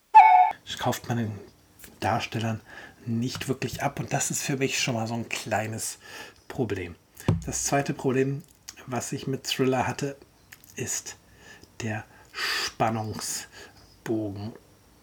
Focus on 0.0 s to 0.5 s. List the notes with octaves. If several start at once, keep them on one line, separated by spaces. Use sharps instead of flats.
A5
F#5